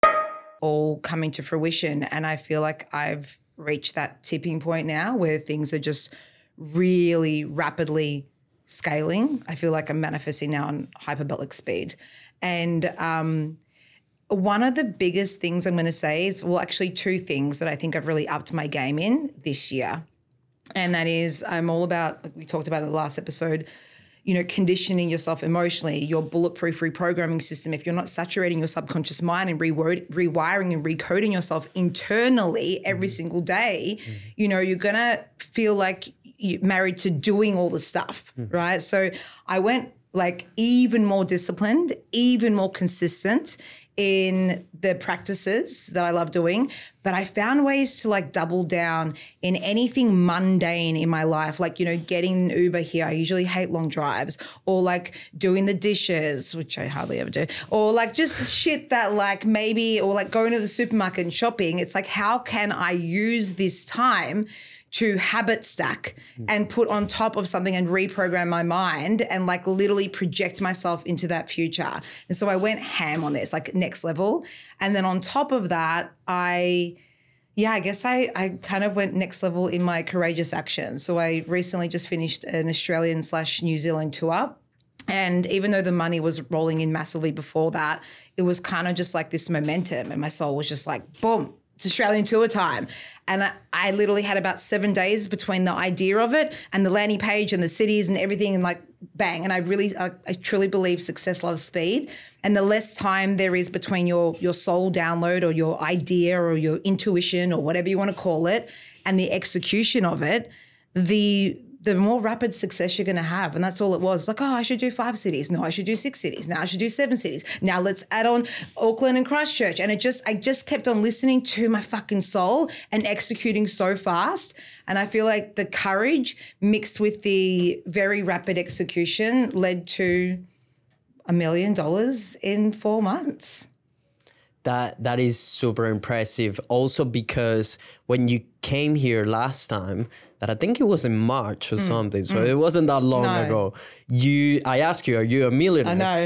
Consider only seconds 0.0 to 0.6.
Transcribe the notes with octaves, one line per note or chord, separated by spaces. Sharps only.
D#5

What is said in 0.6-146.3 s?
all coming to fruition. And I feel like I've reached that tipping point now where things are just really rapidly scaling. I feel like I'm manifesting now on hyperbolic speed. And um, one of the biggest things I'm going to say is, well, actually, two things that I think I've really upped my game in this year. And that is, I'm all about, like we talked about in the last episode, you know, conditioning yourself emotionally, your bulletproof reprogramming system. If you're not saturating your subconscious mind and reword, rewiring and recoding yourself internally every mm-hmm. single day, mm-hmm. you know, you're going to feel like you're married to doing all the stuff, mm-hmm. right? So I went like even more disciplined, even more consistent in the practices that I love doing, but I found ways to like double down in anything mundane in my life, like, you know, getting an Uber here. I usually hate long drives, or like doing the dishes, which I hardly ever do, or like just shit that like maybe, or like going to the supermarket and shopping. It's like, how can I use this time? To habit stack and put on top of something and reprogram my mind and like literally project myself into that future. And so I went ham on this, like next level. And then on top of that, I yeah, I guess I, I kind of went next level in my courageous action. So I recently just finished an Australian slash New Zealand tour. And even though the money was rolling in massively before that, it was kind of just like this momentum. And my soul was just like, boom, it's Australian tour time. And I, I literally had about seven days between the idea of it and the landing page and the cities and everything and like bang. And I really, I, I truly believe success loves speed. And the less time there is between your your soul download or your idea or your intuition or whatever you want to call it and the execution of it, the the more rapid success you're going to have. And that's all it was. Like, oh, I should do five cities. No, I should do six cities. Now I should do seven cities. Now let's add on Auckland and Christchurch. And it just, I just kept on listening to my fucking soul and executing so fast. And I feel like the courage mixed with the very rapid execution led to a million dollars in four months that that is super impressive also because when you came here last time that i think it was in march or mm, something so mm. it wasn't that long no. ago you i asked you are you a millionaire i know